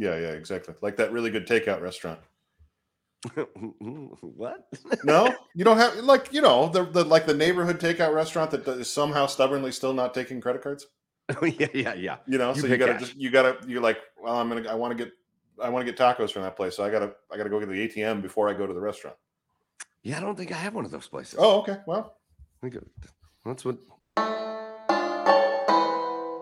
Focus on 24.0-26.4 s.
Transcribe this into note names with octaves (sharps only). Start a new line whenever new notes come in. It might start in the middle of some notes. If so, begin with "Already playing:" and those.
A3
G#3 D4 F4
A4 C#5 G5 A5
E3 B4 C5 F#5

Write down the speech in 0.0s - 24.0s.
Yeah. Yeah. Exactly. Like that really good takeout restaurant. what? No, you don't have like you know the, the like the neighborhood takeout restaurant that is somehow stubbornly still not taking credit cards. Oh, yeah, yeah, yeah. You know, You so you gotta cash. just you gotta you're like, well, I'm gonna I want to get I want to get tacos from that place, so I gotta I gotta go get the ATM before I go to the restaurant. Yeah, I don't think I have one of those places. Oh, okay. Well, I think that's what